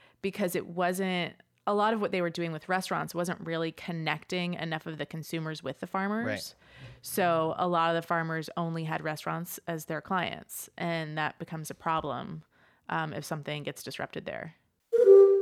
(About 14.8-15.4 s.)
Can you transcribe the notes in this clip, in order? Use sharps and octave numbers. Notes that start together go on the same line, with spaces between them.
A#4
B4
G4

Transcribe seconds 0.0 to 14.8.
because it wasn't a lot of what they were doing with restaurants wasn't really connecting enough of the consumers with the farmers. Right. So a lot of the farmers only had restaurants as their clients, and that becomes a problem um, if something gets disrupted there.